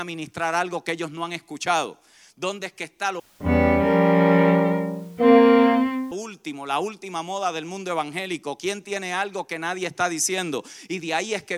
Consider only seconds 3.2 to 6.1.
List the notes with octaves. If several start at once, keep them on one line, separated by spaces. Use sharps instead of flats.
E2 G3 B3 C#4
F3 A#4
A#3 C4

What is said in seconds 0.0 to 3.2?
ministrar algo que ellos no han escuchado. ¿Dónde es que está lo